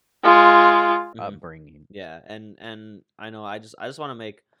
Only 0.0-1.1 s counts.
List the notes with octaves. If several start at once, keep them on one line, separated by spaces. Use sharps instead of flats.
G#3 F4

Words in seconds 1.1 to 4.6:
Mhm. upbringing. yeah and and i know i just i just want to make